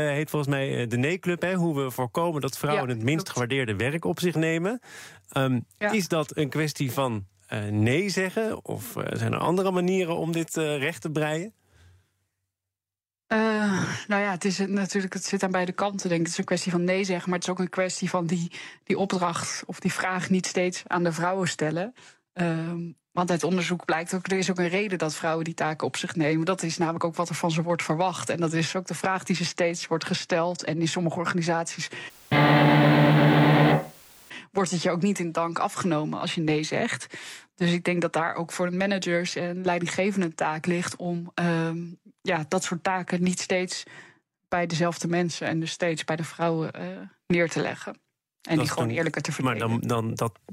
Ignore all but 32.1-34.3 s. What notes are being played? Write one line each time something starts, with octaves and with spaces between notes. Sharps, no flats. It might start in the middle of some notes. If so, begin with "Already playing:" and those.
D#2 D3